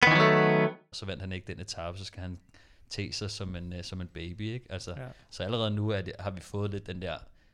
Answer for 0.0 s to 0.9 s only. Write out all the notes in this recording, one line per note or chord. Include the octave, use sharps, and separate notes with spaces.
D#3 E3 F#3 A3 B3